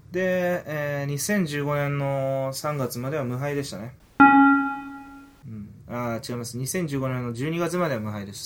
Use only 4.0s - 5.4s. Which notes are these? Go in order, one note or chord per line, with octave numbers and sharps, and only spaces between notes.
C#4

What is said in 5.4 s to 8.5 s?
うん。あ違います。2015年の12月までは無敗でした。